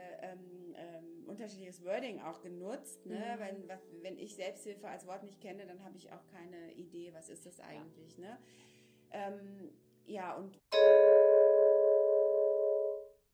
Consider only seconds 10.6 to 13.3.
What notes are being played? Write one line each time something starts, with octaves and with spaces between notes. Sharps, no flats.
G#4 A4 C#5 D#5 B5 C6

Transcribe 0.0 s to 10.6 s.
ähm, ähm, unterschiedliches Wording auch genutzt. Ne? Mhm. Wenn, was, wenn ich Selbsthilfe als Wort nicht kenne, dann habe ich auch keine Idee, was ist das eigentlich. Ne? Ähm, ja, und,